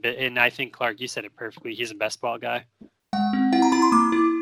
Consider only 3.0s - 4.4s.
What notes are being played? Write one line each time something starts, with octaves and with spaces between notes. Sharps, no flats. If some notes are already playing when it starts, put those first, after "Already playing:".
G#3 F#5
C4
E4 F#5
A#5
E4 B5
C6
A#3 D6
E4